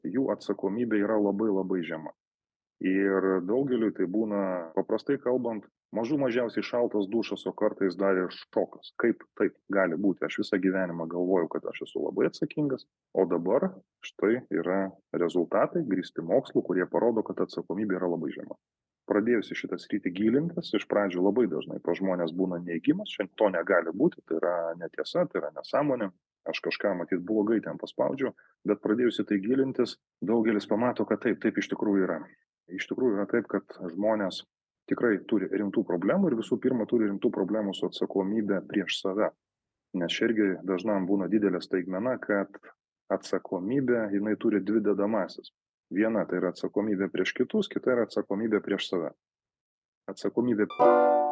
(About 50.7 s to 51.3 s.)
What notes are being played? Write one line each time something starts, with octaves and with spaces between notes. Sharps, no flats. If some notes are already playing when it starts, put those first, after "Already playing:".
Already playing: D6
B3 D4 F4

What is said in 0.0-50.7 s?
jų atsakomybė yra labai labai žema. Ir daugeliui tai būna paprastai kalbant mažų mažiausiai šaltas dušas o kartais dar ir šokas. Kaip taip gali būti? Aš visą gyvenimą galvojau kad aš esu labai atsakingas o dabar štai yra rezultatai grįsti mokslu kurie parodo kad atsakomybė yra labai žema pradėjus į šitą sritį gilintis iš pradžių labai dažnai pas žmones būna neigimas čia to negali būti tai yra netiesa tai yra nesąmonė aš kažką matyt blogai ten paspaudžiau bet pradėjus į tai gilintis daugelis pamato kad taip taip iš tikrųjų yra. Iš tikrųjų yra taip kad žmonės tikrai turi rimtų problemų ir visų pirma turi rimtų problemų su atsakomybe prieš save. Nes čia irgi dažnam būna didelė staigmena kad atsakomybė jinai turi dvi dedamąsias viena tai yra atsakomybė prieš kitus kita yra atsakomybė prieš save atsakomybė